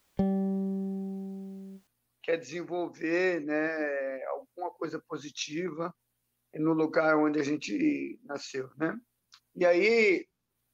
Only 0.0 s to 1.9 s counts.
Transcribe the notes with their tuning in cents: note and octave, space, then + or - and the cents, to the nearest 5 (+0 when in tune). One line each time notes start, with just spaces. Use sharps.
G3 -25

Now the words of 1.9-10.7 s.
que é desenvolver né, alguma coisa positiva no lugar onde a gente nasceu. Né? E aí,